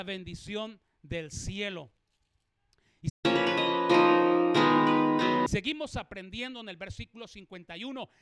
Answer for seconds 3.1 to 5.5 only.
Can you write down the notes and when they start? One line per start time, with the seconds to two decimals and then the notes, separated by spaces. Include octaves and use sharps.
3.25 F3 A#3 C#4 C#5
3.36 B4
3.47 B4
3.57 D#5
3.90 F3 A#3 D#4 D#5
4.54 D#3 G#3 B3 D#4 A#4
4.87 B4
5.19 F#3 B3 D#4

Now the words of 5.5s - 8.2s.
seguimos aprendiendo en el versículo 51.